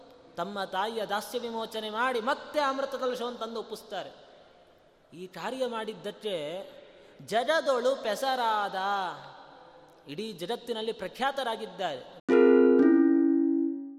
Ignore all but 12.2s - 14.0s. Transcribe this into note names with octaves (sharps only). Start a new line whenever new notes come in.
C4 F4 G#4 A#4 F6
C#4 E4